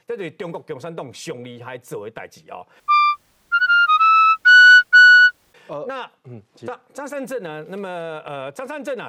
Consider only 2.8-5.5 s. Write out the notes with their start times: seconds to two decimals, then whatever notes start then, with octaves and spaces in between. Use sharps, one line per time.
2.88 D6
3.52 F6
3.60 F#6
3.68 F6
3.88 D#6
3.99 E6
4.45 F#6
4.93 F#6